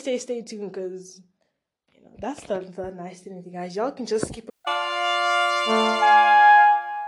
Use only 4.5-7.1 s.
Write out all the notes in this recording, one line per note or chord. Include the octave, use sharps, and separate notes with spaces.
F4 D5 F5
A3
G#5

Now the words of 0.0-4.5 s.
say stay tuned because you know that's the, the nice thing with you guys. Y'all can just skip